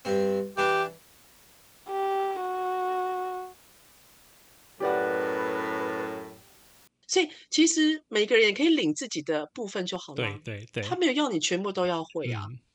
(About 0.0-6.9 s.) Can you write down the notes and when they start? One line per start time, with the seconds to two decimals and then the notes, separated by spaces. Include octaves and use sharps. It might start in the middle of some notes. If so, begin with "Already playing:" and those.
0.05 G2 C4
0.57 E3 D4 G4
1.88 G4
2.41 F#4
4.80 F#2 A2 G4 B4 D5 F#5